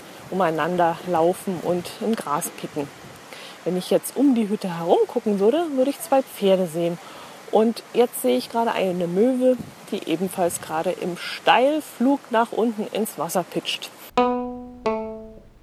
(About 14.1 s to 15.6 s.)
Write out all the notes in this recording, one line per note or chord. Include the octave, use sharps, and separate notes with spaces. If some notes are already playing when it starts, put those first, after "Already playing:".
B3
A3